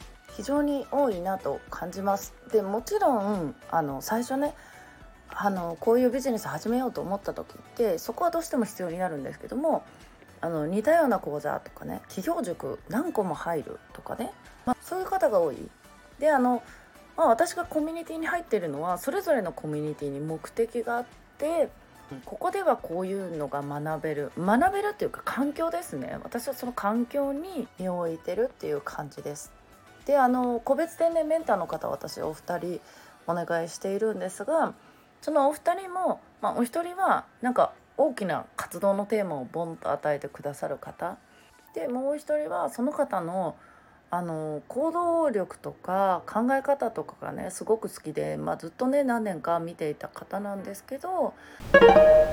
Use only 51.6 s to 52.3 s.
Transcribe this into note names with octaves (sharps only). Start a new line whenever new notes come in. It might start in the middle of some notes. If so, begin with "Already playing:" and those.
C#5
A#4
G5
D#5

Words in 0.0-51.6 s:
非常に多いなと感じます。でもちろんあの最初ねあのこういうビジネス始めようと思った時ってそこはどうしても必要になるんですけどもあの似たような講座とかね企業塾何個も入るとかね、まあ、そういう方が多い。であの、まあ、私がコミュニティに入ってるのはそれぞれのコミュニティに目的があってここではこういうのが学べる学べるっていうか環境ですね私はその環境に身を置いてるっていう感じです。であの個別天然メンターの方私お二人お願いしているんですがそのお二人も、まあ、お一人はなんか大きな活動のテーマをボンと与えてくださる方でもう一人はその方のあの行動力とか考え方とかがねすごく好きで、まあ、ずっとね何年か見ていた方なんですけど